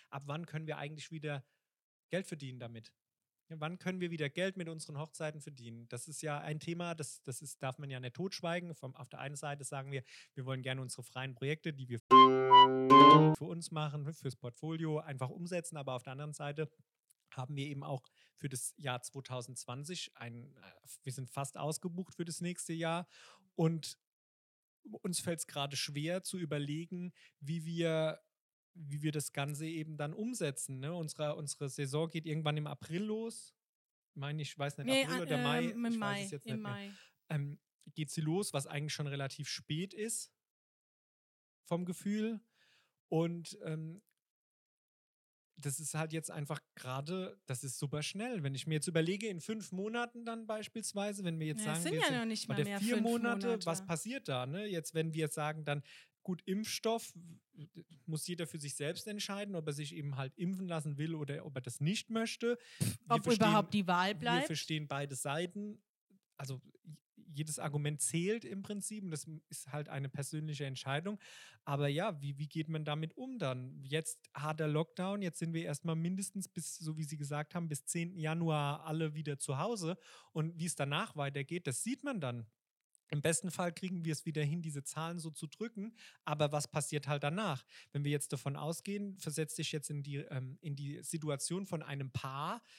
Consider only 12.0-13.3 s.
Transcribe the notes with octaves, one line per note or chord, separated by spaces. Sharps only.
C3 C4 C6
B5
C#3 C#4 C6
D3 D4
D#3 D#4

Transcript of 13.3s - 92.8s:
für uns machen, fürs Portfolio einfach umsetzen, aber auf der anderen Seite haben wir eben auch für das Jahr 2020 ein, äh, wir sind fast ausgebucht für das nächste Jahr und uns fällt es gerade schwer zu überlegen, wie wir wie wir das Ganze eben dann umsetzen. Ne? Unsere, unsere Saison geht irgendwann im April los. Ich meine, ich weiß nicht, April oder Mai. ähm, im ich Mai, weiß es jetzt nicht mehr. Mai. Ähm, geht sie los, was eigentlich schon relativ spät ist vom Gefühl. Und ähm, das ist halt jetzt einfach gerade, das ist super schnell. Wenn ich mir jetzt überlege, in fünf Monaten dann beispielsweise, wenn wir jetzt Ja, sagen, sind wir ja sind noch nicht mal mehr vier Monate, Monate. was passiert da? Ne? Jetzt, wenn wir jetzt sagen, dann gut, Impfstoff muss jeder für sich selbst entscheiden, ob er sich eben halt impfen lassen will oder ob er das nicht möchte. Wir Ob überhaupt die Wahl Wir bleibt. verstehen beide Seiten. Also jedes Argument zählt im Prinzip und das ist halt eine persönliche Entscheidung. Aber ja, wie, wie geht man damit um dann? Jetzt harter Lockdown, jetzt sind wir erstmal mindestens bis, so wie Sie gesagt haben, bis 10. Januar alle wieder zu Hause. Und wie es danach weitergeht, das sieht man dann. Im besten Fall kriegen wir es wieder hin, diese Zahlen so zu drücken. Aber was passiert halt danach? Wenn wir jetzt davon ausgehen, versetzt dich jetzt in die, ähm, in die Situation von einem Paar,